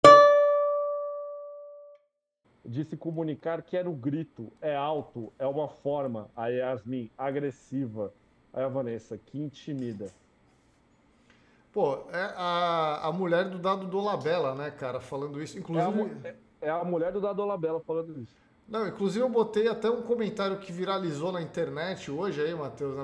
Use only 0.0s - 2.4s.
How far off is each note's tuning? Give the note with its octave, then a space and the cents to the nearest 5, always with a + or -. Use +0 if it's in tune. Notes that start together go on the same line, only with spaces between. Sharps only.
D5 -20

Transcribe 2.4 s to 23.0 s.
de se comunicar que é no grito, é alto, é uma forma. Aí a Yasmin, agressiva. Aí a Vanessa, que intimida. Pô, é a, a mulher do Dado Dolabella, né, cara, falando isso. Inclusive. É a, é a mulher do Dado Dolabella falando isso. Não, inclusive eu botei até um comentário que viralizou na internet hoje aí, Matheus, né?